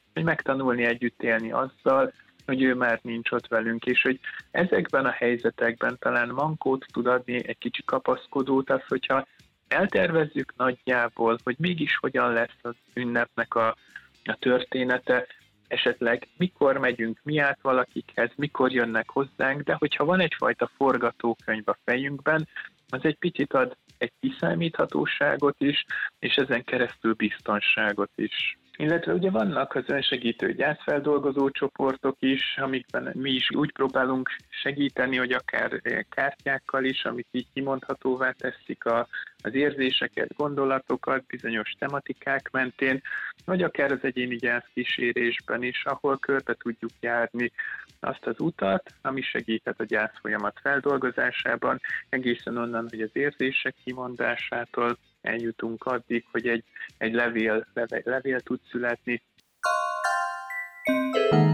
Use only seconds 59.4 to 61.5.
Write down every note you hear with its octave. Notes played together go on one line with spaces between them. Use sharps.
D#5 F5 C6 C#6 F6 F#6
F5 G5 C6 F6 G6 A6
B6
C4 D#5 C#7
G#4 A4 B4 C5 E5 E6
D#3 G#3 A#3 D#4 F#5